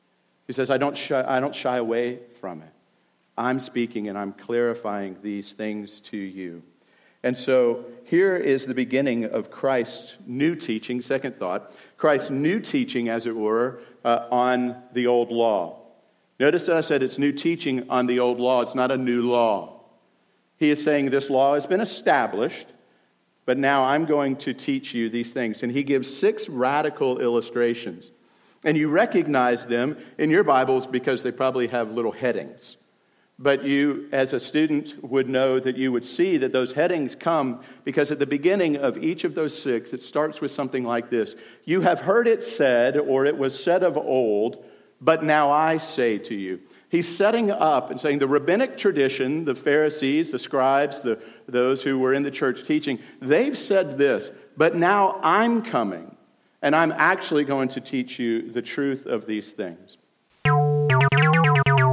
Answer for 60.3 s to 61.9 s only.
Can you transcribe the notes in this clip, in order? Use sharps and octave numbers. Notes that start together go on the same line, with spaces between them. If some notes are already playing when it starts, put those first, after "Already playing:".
D3
C3
C#3
C#3
D3
D#3
E3
D3
C#3
C#3
C3